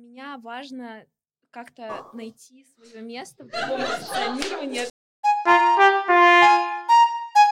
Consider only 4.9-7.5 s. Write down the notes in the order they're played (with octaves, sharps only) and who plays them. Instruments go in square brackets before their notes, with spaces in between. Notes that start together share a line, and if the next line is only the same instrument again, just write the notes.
[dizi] G#5
[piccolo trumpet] F4 [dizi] A#5
[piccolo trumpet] G4
F4
[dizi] G#5
A#5
G#5